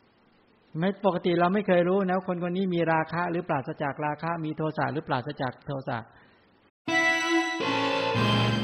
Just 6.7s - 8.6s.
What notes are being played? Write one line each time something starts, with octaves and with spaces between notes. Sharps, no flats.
E4 F#5 B6
C#4 A#4 C5 A5
C#2 A#2 G#3 C6 G6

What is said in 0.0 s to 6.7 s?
ไม่ปกติเราไม่เคยรู้นะคนคนนี้มีราคะ หรือปราศจากราคะ มีโทสะหรือปราศจากโทสะ